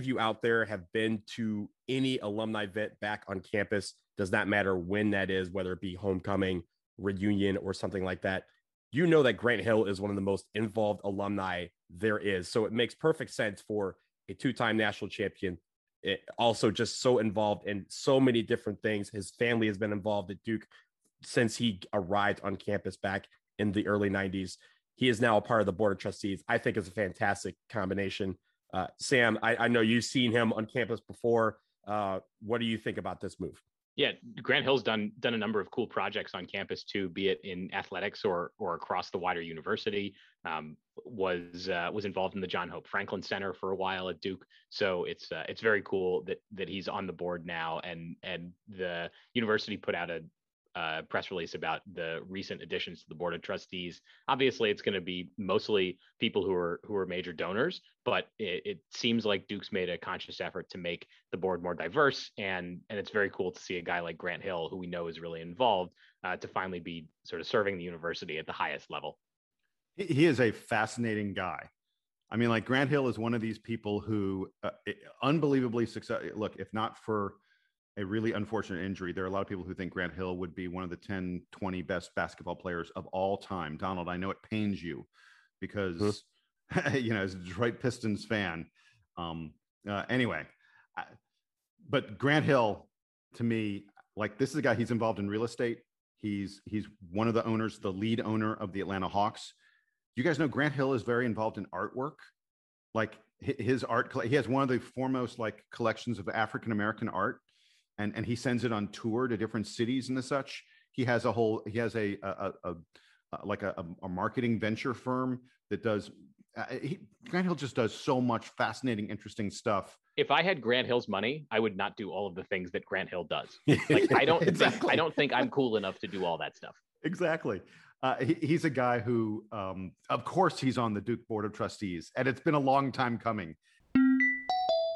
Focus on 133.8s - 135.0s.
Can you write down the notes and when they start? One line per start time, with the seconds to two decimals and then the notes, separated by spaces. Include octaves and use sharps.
133.95 C4
134.20 B6
134.49 F#5
134.69 E5